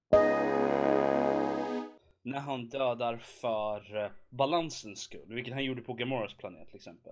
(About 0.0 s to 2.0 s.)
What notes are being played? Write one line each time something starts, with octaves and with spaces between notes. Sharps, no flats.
C#2 B3 D#4 G#4 D#5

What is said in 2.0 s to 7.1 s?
när han dödar för uh, balansens skull. Vilket han gjorde på Gamoras planet till exempel.